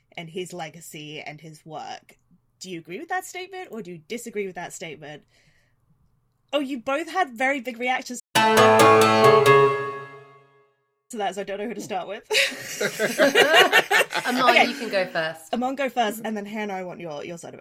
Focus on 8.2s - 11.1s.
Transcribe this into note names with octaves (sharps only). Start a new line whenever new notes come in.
A3 E4
A2 B3
A2 C#4
A3
C#3
C#3